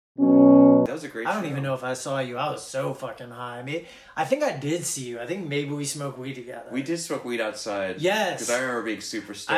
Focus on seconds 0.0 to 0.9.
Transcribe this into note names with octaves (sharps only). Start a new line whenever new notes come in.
B2 F#3 C#4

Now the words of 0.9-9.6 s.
That was a great I don't show. even know if I saw you. I was so fucking high. I mean, I think I did see you. I think maybe we smoked weed together. We did smoke weed outside. Yes. Because I remember being super stoned.